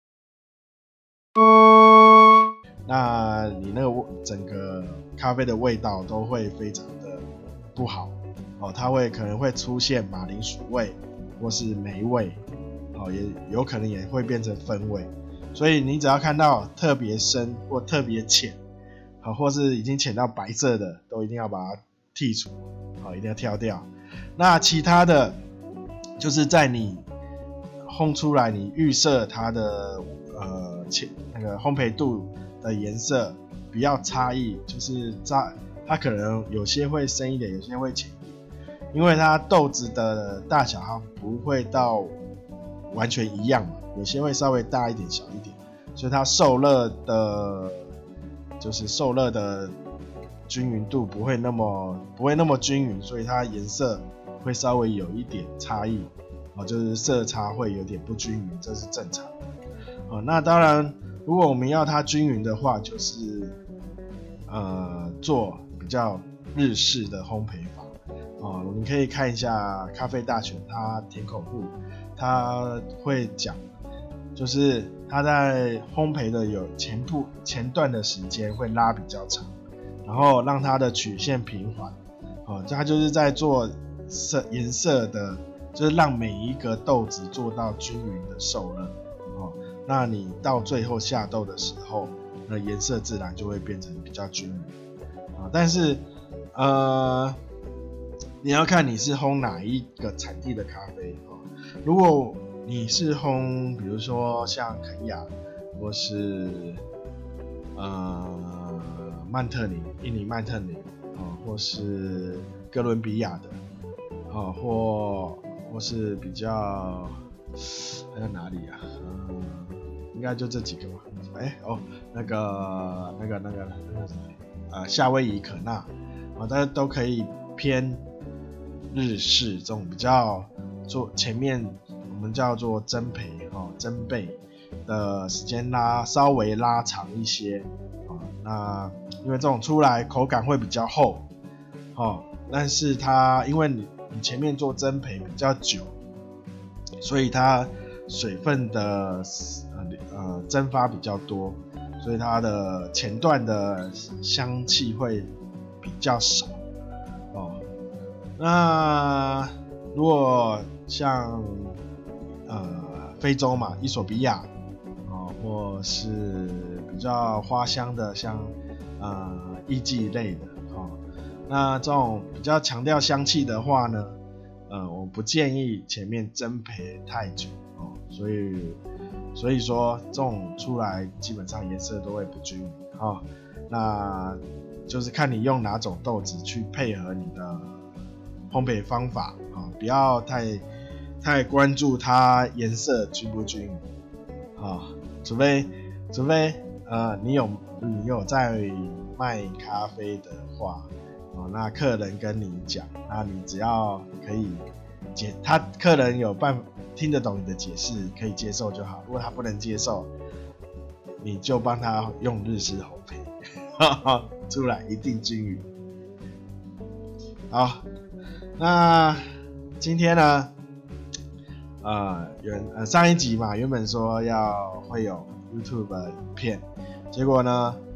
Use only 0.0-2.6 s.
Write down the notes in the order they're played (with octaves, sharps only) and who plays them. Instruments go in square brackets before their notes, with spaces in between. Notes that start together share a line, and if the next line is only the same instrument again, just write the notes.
[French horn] A3 [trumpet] C#6